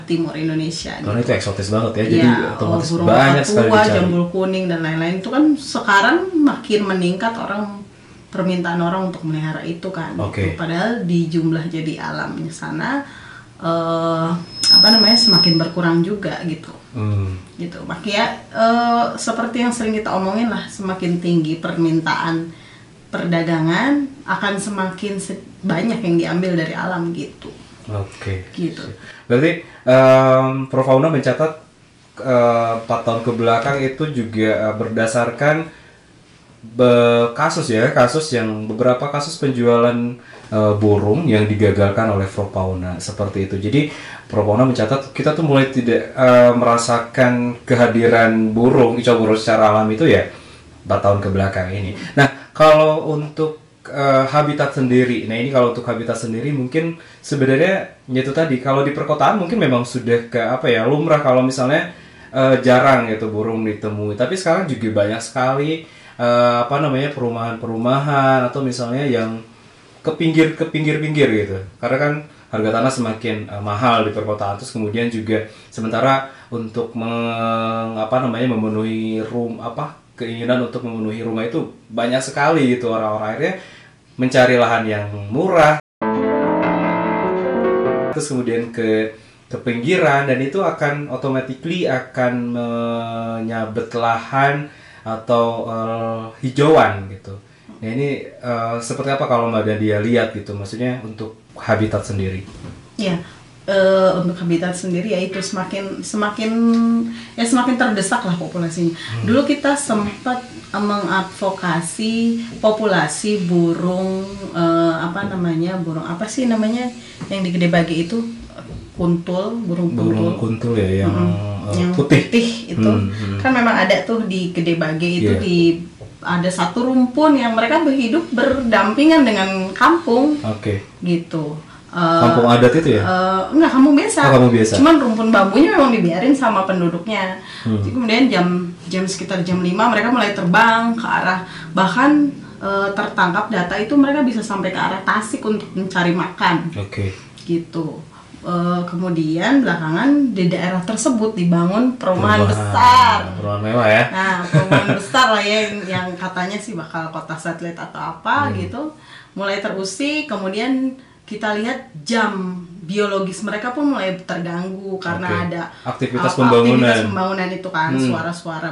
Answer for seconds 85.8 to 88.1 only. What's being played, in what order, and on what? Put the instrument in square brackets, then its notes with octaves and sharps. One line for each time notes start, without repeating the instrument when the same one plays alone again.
[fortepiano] A2 [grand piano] A3
[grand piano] C4
[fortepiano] A3
[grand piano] D4
[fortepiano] A#1 [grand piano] D#4
[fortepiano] A#1
A2
A3
F#3
C4
[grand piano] A#3
[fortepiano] F#4
C3